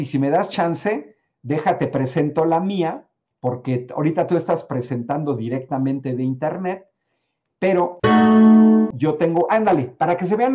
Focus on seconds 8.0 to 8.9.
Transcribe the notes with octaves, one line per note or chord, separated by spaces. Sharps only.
A3 D#4 F#4